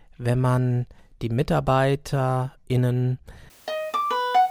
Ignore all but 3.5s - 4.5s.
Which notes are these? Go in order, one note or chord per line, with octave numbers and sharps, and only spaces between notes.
D#5
D6
B4
F#5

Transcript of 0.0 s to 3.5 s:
wenn man die MitarbeiterInnen